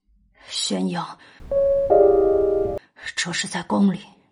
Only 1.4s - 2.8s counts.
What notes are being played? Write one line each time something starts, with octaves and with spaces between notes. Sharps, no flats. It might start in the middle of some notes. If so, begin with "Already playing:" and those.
C#5
E4 G4 G#4 D5 D#5 F5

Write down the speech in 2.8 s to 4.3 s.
这是在宫里，